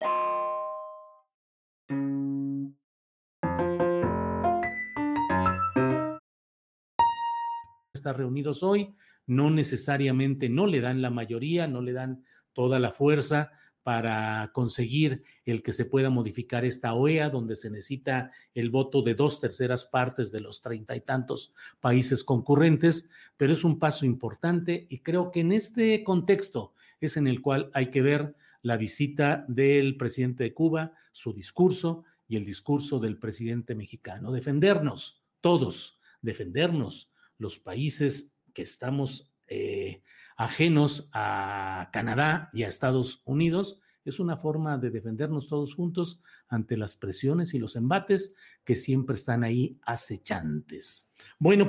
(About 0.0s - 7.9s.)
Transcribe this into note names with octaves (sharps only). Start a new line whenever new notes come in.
D#5 G5 C6
C#3
F2
F3
F3
F1
F4
B6
D4
A#5
F#2
E6
C3
D#4
A#5